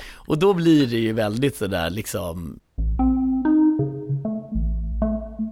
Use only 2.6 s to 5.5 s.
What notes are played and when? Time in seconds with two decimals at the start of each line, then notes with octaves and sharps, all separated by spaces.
2.78 A1
2.99 C4
3.45 D#4
3.79 C#3
4.25 A3
4.55 A1
5.02 A3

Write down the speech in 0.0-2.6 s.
Och då blir det ju väldigt sådär liksom,